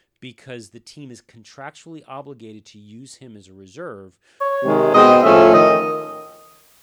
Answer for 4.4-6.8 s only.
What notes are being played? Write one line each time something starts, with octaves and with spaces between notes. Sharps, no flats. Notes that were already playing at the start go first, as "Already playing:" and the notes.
Already playing: C#5
C3 D#3 G#3
B2 G#3 C4 D#5
A2 F3 A3 C#4 E5
D#3 D#5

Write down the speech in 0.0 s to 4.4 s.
because the team is contractually obligated to use him as a reserve,